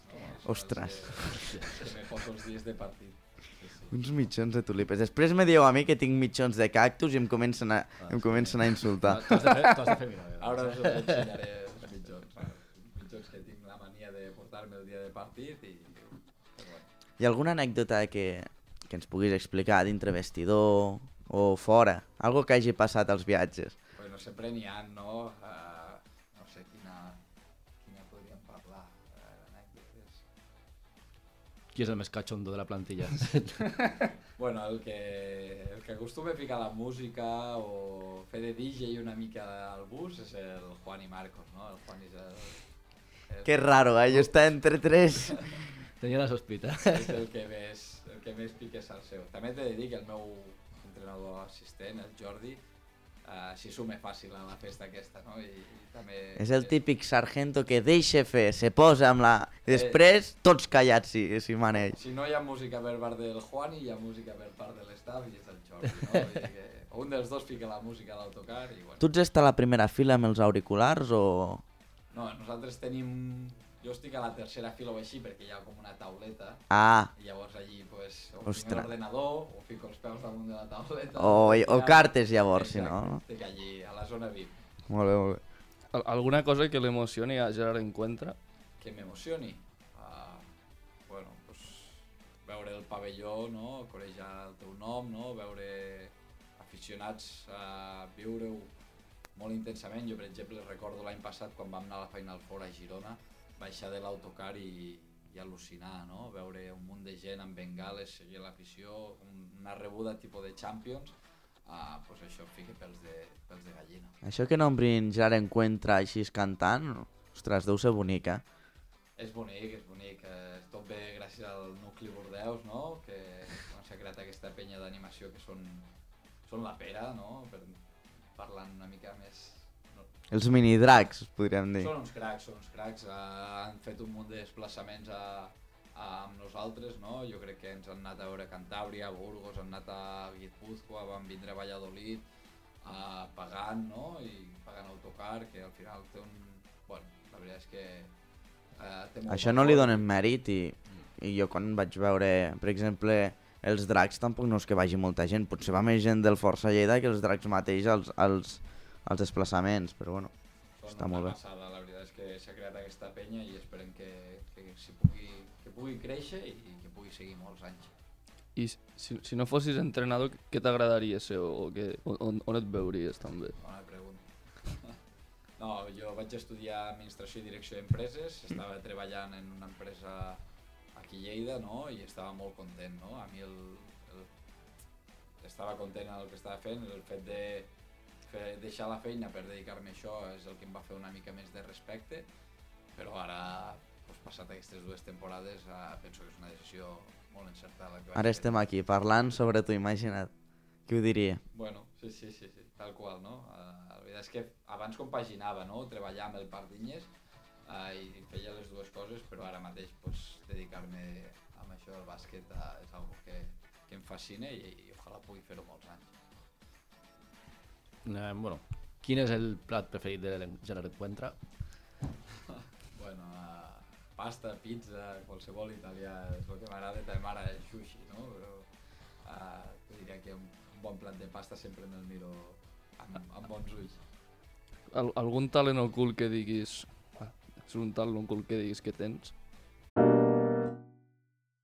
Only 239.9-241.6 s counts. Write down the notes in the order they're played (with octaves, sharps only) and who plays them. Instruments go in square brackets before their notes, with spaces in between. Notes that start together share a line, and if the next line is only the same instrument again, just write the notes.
[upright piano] B2 G3 A#3 D4 F#4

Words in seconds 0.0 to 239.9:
No? Ostres. Que, que me foto els dies de partit. Sí, sí. Uns mitjons de tulipes. Després me dieu a mi que tinc mitjons de cactus i em comencen a, Ah, em comencen a insultar. Has de fer, tu has de fer mirar. Ara us ensenyaré els mitjons. Mitjons que tinc la mania de portar-me el dia de partit i... Però bueno. Hi ha alguna anècdota que, que ens puguis explicar dintre vestidor o fora? Algo que hagi passat als viatges. Bueno, sempre n'hi ha, no? Uh, no sé quina, quina podríem parlar. Uh, anècdotes. Qui és el més catxondo de la plantilla? Bueno, el que, el que acostuma a ficar la música o fer de DJ una mica al bus és el Juan i Marcos, no? El Juan és el... És, Que raro, eh? Jo està entre tres. Tenia la sospita. és el que més, el que més piques al seu. També t'he de dir que el meu entrenador assistent, el Jordi, uh, s'hi sume fàcil a la festa aquesta, no? I, i també... És el típic sargento que deixa fer, se posa amb la... I després, tots callats si, si mana ell. Si no hi ha música per part del Juan i hi ha música per part de l'estaf i és el Jordi, no? Dir que un dels dos fica la música a l'autocar i bueno... Tu ets estar a la primera fila amb els auriculars o... No, nosaltres tenim... Jo estic a la tercera fila o així perquè hi ha com una tauleta Ah, i llavors allí pues, o Ostres. tinc l'ordenador o fico els peus damunt de la tauleta O- o ja- cartes, llavors, si no. Estic allí a la zona VIP. molt bé, molt bé. Al- Alguna cosa que l'emocioni a Gerard Encuentra? Que m'emocioni. Uh, bueno, pues, veure el pavelló, no? conèixer el teu nom, no? veure aficionats a viure-ho molt intensament. Jo, per exemple, recordo l'any passat quan vam anar a la Final Four a Girona, baixar de l'autocar i, i al·lucinar, no? veure un munt de gent amb bengales, seguir l'afició, un- una rebuda tipus de Champions, uh, pues això fica pels de, pels de gallina. Això que nombrin Gerard Encuentra així cantant, ostres, deu ser bonic, eh? És bonic, és bonic. Eh, tot bé gràcies al nucli Bordeus, no? que s'ha creat aquesta penya d'animació que són, són la pera, no? per, parlant una mica més... No, Els mini-dracs, podríem dir. són uns cracs, són uns cracs, eh, han fet un munt de desplaçaments a, a, amb nosaltres, no? jo crec que ens han anat a veure Cantàbria, a Burgos, han anat a Guipúzcoa, van vindre a Valladolid, uh, pagant, no? i pagant autocar, que al final té un... Bueno, la veritat és que uh, té Això no li donen mèrit i, i jo quan vaig veure, per exemple, els dracs tampoc no és que vagi molta gent, potser va més gent del Força Lleida que els dracs mateix als, als, als desplaçaments, però bueno, Són està molt bé. passada, la veritat és que s'ha creat aquesta penya i esperem que, que, s'hi pugui, que pugui créixer i que pugui seguir molts anys. I si, si no fossis entrenador, què t'agradaria ser o, o què, on, on et veuries també? Bona pregunta. No, jo vaig estudiar Administració i Direcció d'Empreses, estava treballant en una empresa aquí a Lleida, no?, i estava molt content, no? A mi el, el... estava content en el que estava fent, el fet de fer, deixar la feina per dedicar-me a això és el que em va fer una mica més de respecte, però ara, doncs, passat aquestes dues temporades, eh, penso que és una decisió molt encertada. Que Ara fer. estem aquí parlant sobre tu, imagina't. Qui ho diria? Bueno, sí, sí, sí, sí, tal qual, no? Uh, la veritat és que abans compaginava, no?, treballar amb el Pardinyes uh, i feia les dues coses, però ara mateix pues, dedicar-me a això del bàsquet uh, és algo que, que em fascina i, i ojalà pugui fer-ho molts anys. Eh, bueno, quin és el plat preferit de Gerard Encuentra? Bueno, uh, pasta, pizza, qualsevol italià és el que m'agrada, també m'agrada el sushi, no? Però uh, diria que un, un bon plat de pasta sempre me'l miro amb, amb bons ulls. Al, algun talent ocult que diguis... "Ah, És un talent ocult que diguis que tens?